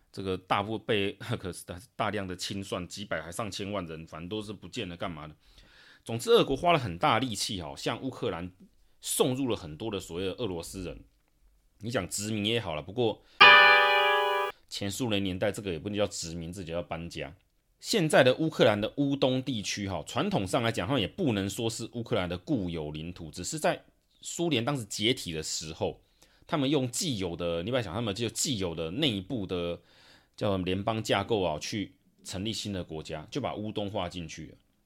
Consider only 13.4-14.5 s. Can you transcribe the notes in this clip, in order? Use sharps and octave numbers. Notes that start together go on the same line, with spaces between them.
G4 G#4 B4 D5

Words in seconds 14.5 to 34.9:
前苏联年代这个也不能叫殖民，这就叫搬家。现在的乌克兰的乌东地区，哈，传统上来讲，他们也不能说是乌克兰的固有领土，只是在苏联当时解体的时候，他们用既有的，你不要想，他们就既有的内部的。叫联邦架构啊，去成立新的国家，就把乌东划进去了。